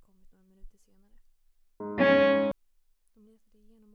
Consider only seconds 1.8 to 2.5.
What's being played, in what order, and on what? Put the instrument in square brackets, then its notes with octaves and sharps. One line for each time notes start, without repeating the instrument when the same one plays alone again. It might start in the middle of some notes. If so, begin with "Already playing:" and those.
Already playing: [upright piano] G#2
[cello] C#4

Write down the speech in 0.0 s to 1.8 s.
kommit några minuter senare.